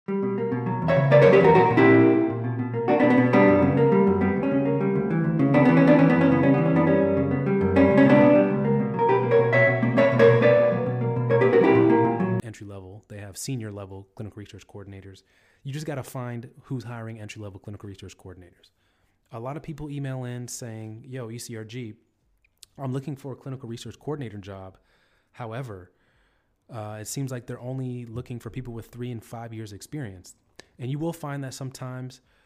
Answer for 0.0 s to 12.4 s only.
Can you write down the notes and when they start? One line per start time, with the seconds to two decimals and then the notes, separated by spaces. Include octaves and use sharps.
0.08 G3
0.23 B2
0.38 A#3
0.52 B2
0.66 F#3
0.82 E2
0.88 C#5 E5
0.96 C#3
1.11 A#3 B4 D5
1.22 A#4 C#5
1.26 F#3
1.33 G4 B4
1.41 E2 F#4 A#4
1.55 A#2 F#4 A#4
1.70 A#2
1.77 E4 G4
1.85 A#3
2.00 A#3
2.15 A#2
2.30 A#2
2.44 B2
2.59 B2
2.74 A#3
2.88 A#3 D4 F#4
3.00 B3 D4
3.03 B2
3.10 B3
3.18 B2
3.33 G3 B3 D4
3.48 F#2
3.62 C#3
3.77 A#3
3.92 G3
4.07 F#2
4.21 G3 B3
4.37 D2
4.43 C#4
4.51 C#3
4.65 A#3
4.81 G3
4.95 D2
5.10 E3
5.24 D2
5.39 C#3
5.54 D2 B3 D4
5.65 B3
5.69 E3
5.77 C#4
5.83 D2 B3 D4
5.99 E3 C#4
6.10 B3
6.14 F#2
6.21 C#4
6.29 C#3 B3
6.43 G3 C#4
6.54 B3
6.58 E3
6.65 C#4
6.73 F#2 B3 D4
6.87 G3 C#4
7.01 F#2
7.17 C#3
7.31 B3
7.46 G3
7.61 F#2
7.76 G3 C#4
7.91 C#2
7.97 C#4
8.05 B2 B3 D4
8.21 B3
8.35 G3
8.50 C#2
8.65 A#3
8.79 B2
8.94 F#3 A#4
9.09 B2 G4 B4
9.23 A#3
9.31 A#4 C#5
9.38 B2
9.53 B2 C#5 E5
9.67 B2
9.83 A#3
9.97 A#3 C#5 E5
10.12 B2
10.19 A#4 C#5
10.28 B2
10.41 A#3 B4 D5
10.57 B2
10.72 F#3
10.86 B2
11.01 A#3
11.16 B2
11.30 A#3 A#4 C#5
11.41 G4 B4
11.45 A#2
11.53 F#4 A#4
11.60 F#3 E4 G4
11.75 A#2
11.90 A#3
12.05 A#2
12.20 F#3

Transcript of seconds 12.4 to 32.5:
entry level. They have senior level clinical research coordinators. You just got to find who's hiring entry level clinical research coordinators. A lot of people email in saying, yo, ECRG, I'm looking for a clinical research coordinator job. However, uh, it seems like they're only looking for people with three and five years experience. And you will find that sometimes,